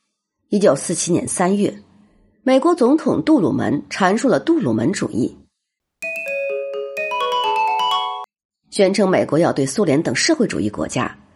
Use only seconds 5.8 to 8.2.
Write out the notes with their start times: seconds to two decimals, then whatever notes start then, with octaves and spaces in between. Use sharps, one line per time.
6.02 E5 D#7
6.16 E7
6.26 C#5 D#7
6.50 G#4
6.74 G#4
6.97 D#5 D#7
7.11 B5
7.20 B4 C#6
7.32 B5
7.44 G#4 A5
7.56 A5
7.67 F#5 A5
7.79 B5
7.91 F#5 C#6